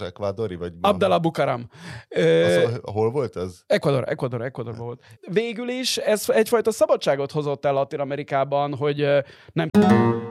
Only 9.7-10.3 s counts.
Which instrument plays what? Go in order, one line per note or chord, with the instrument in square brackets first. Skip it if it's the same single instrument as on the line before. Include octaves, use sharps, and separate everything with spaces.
[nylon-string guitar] G#3
F#3
A#2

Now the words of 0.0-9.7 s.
Ekvádori? Vagy Abdallah Bukaram. Az, hol volt ez? Ecuador, Ecuador, Ecuadorban volt. Végül is ez egyfajta szabadságot hozott el Latin Amerikában, hogy nem